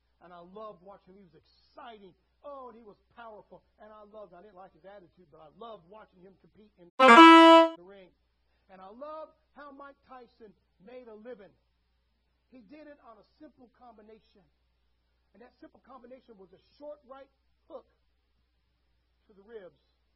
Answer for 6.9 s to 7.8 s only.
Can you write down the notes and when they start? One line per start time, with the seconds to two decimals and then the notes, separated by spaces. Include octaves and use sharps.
7.00 C4
7.08 A#3
7.17 E4